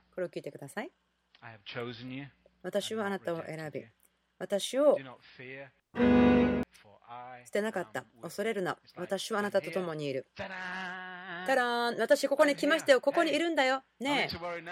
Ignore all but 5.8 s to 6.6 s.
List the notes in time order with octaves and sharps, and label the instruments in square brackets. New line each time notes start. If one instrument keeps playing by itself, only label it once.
[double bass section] G1 D2 [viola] G#3 B3